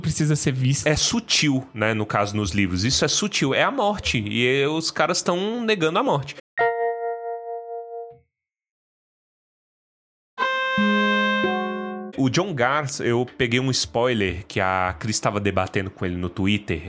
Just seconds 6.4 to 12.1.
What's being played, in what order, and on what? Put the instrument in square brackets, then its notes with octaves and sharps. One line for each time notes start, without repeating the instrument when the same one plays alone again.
[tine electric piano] A#4 F5 A#6
[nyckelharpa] C5
[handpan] G#3
F#4